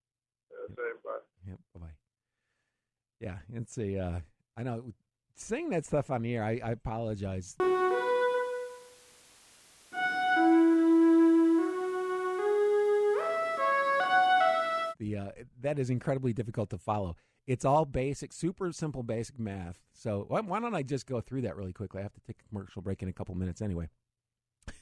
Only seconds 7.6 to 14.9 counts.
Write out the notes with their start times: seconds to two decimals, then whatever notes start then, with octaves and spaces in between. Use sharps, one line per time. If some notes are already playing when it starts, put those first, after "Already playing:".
Already playing: F#4
7.93 B4
9.96 F#5
10.36 E4
10.77 E4
11.58 F#4
12.39 G#4
13.20 E5
13.60 C#5
14.00 F#5
14.41 E5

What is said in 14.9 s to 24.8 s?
The uh, that is incredibly difficult to follow. It's all basic, super simple, basic math. So why, why don't I just go through that really quickly? I have to take a commercial break in a couple minutes anyway.